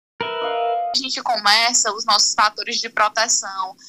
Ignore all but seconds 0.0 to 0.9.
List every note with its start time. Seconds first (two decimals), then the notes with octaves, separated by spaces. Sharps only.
0.21 A#4 B4 E5
0.42 D#5 F5 F#5